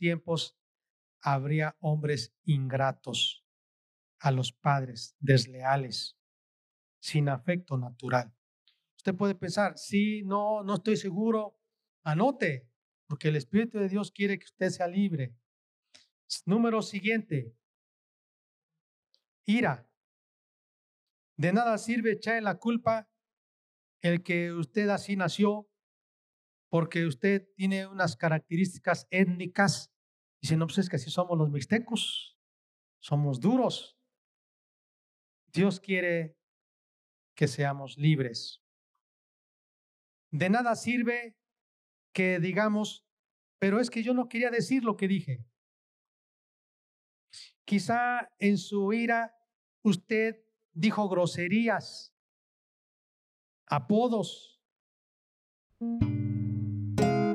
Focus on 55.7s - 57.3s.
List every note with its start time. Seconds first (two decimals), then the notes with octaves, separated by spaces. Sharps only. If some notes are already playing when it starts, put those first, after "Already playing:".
55.81 A#3
56.01 G#2 B2 D4
56.98 C3 G#3 E4 F5